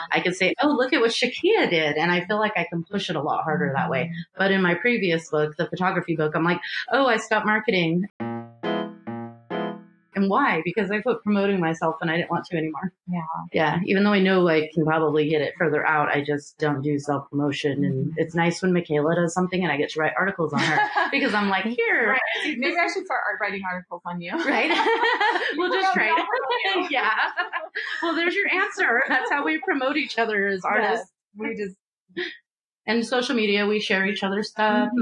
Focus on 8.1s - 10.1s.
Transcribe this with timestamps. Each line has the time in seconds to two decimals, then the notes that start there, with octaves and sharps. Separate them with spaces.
8.20 A#2
8.63 F3 G#3 B3 E4
9.07 A#2
9.50 F3 G#3 B3 E4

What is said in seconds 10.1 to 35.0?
And why? Because I quit promoting myself and I didn't want to anymore. Yeah. Yeah. Even though I know I can probably get it further out, I just don't do self promotion. And Mm-hmm. it's nice when Michaela does something and I get to write articles on her because I'm like, here. Right. Maybe I should start writing articles on you. Right? we'll just promote trade. me, I'll promote you. yeah. Well, there's your answer. That's how we promote each other as artists. Yes. We just and social media, we share each other's stuff, mm-hmm.